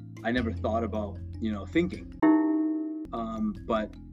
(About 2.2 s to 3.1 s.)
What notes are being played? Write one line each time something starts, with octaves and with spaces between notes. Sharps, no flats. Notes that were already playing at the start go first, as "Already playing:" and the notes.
C#4 D#4 E4 G4 A#4 E5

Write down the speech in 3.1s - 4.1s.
Um, but